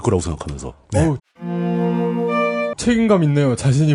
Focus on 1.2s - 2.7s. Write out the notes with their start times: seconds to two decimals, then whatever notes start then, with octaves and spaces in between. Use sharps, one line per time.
1.39 F3 A#3
2.29 D5